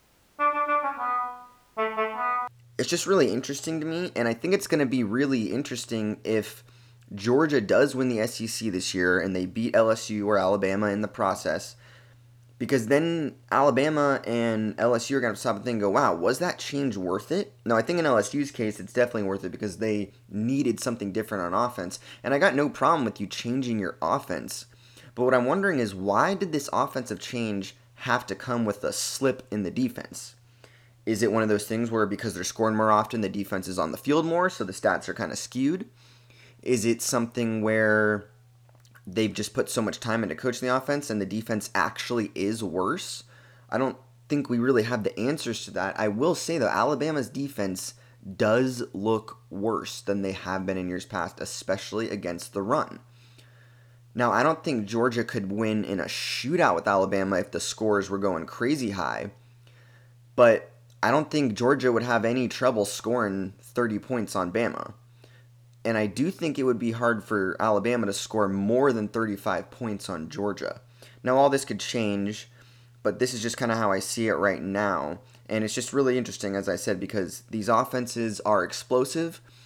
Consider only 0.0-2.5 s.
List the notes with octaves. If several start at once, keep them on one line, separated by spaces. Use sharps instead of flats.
D4
D4
D4
C#4
B3
A3
A3
B3